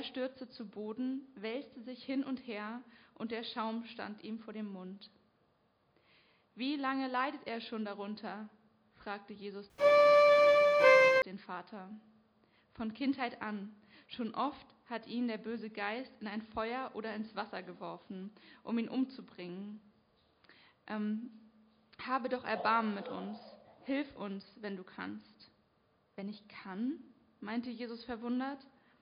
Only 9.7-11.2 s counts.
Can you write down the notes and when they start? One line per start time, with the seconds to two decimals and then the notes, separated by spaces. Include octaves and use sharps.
9.81 D5
10.81 C5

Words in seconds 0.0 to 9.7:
stürzte zu Boden, wälzte sich hin und her, und der Schaum stand ihm vor dem Mund. Wie lange leidet er schon darunter? fragte Jesus